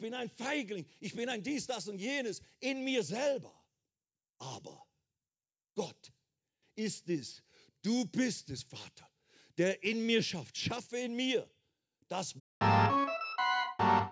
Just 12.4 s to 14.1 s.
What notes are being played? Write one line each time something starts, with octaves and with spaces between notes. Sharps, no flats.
G#2 F3 G3 A#3 A4 E6
C#4
E5
E6
F#5 B5 C6
G2 F#3 A3 A#3